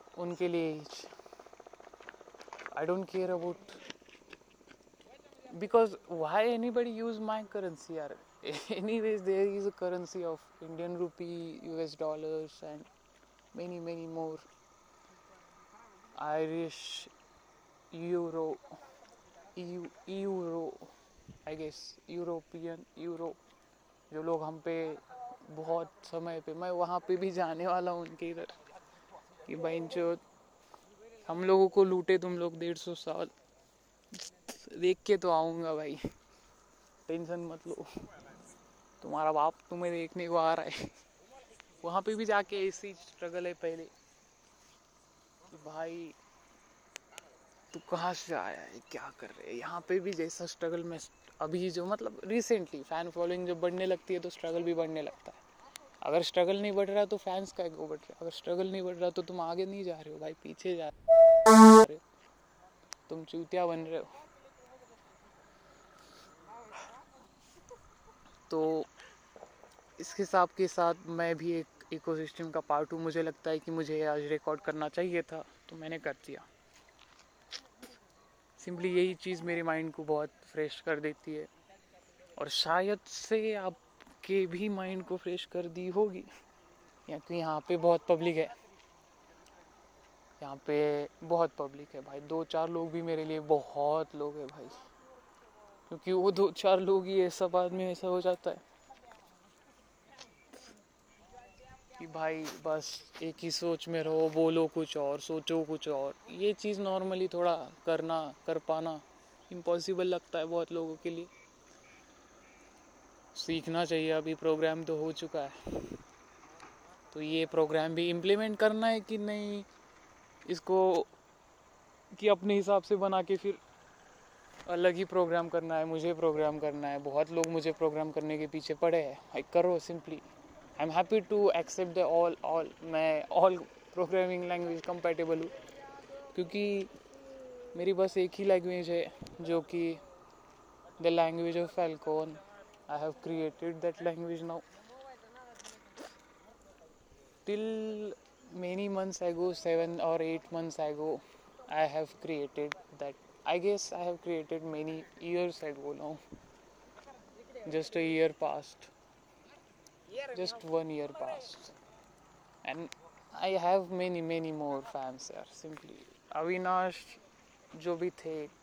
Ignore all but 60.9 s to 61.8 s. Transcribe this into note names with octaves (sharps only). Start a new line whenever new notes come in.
E5
A3